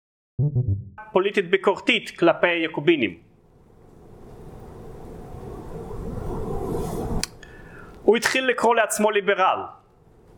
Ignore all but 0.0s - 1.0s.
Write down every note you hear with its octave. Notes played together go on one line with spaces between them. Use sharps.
B2
D3
B2
G2